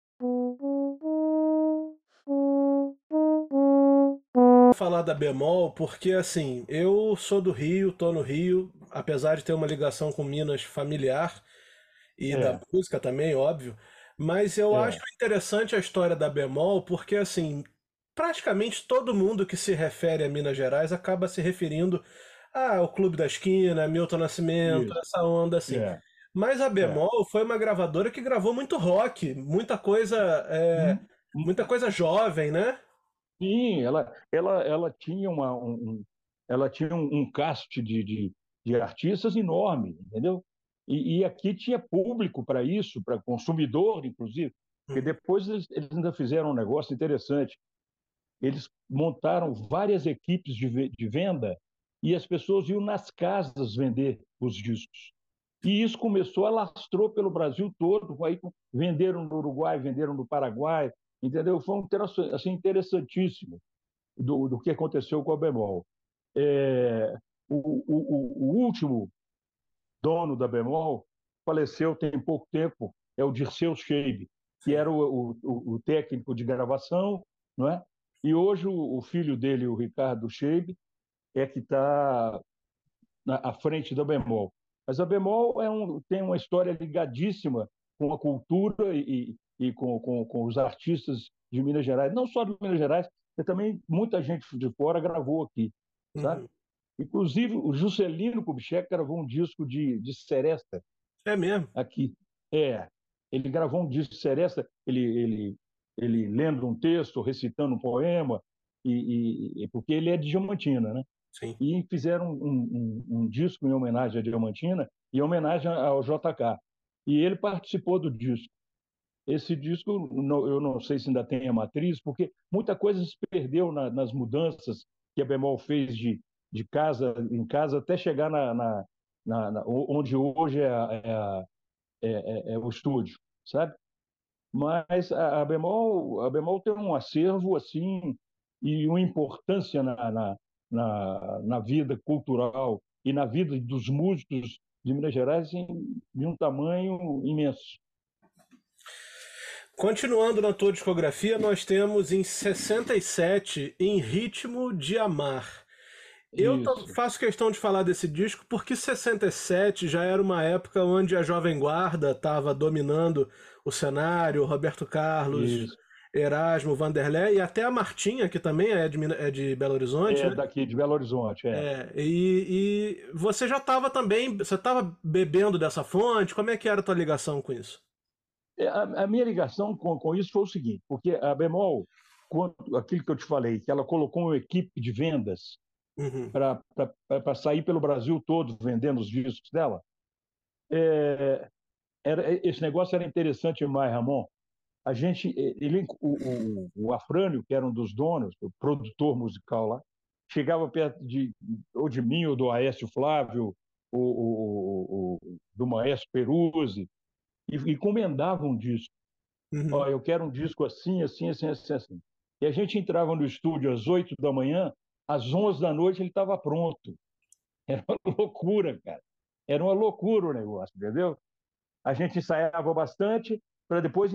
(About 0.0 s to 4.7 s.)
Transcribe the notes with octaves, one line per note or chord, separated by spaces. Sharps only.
B3
C#4
D#4
C#4
D#4
C#4
B3